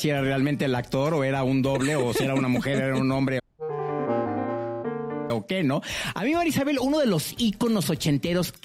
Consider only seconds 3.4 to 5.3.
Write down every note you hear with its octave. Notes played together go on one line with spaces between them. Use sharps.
D#3
D3 G#4
G4
D4
C4
A#2 A#3
C4
G#2 D4
C4
A#2
D3 A#3
D4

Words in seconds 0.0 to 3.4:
si era realmente el actor o era un doble o si era una mujer, era un hombre